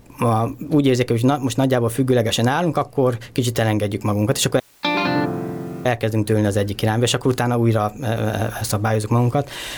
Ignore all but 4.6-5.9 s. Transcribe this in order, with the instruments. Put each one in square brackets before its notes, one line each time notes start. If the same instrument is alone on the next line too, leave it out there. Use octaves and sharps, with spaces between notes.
[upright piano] F3 [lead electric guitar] D4
[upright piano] G3 [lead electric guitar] F4
[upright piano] C3 F3 [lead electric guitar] D4
[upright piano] A2 D3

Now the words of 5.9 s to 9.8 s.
elkezdünk tőlni az egyik irányba, és akkor utána újra e, e, szabályozunk magunkat.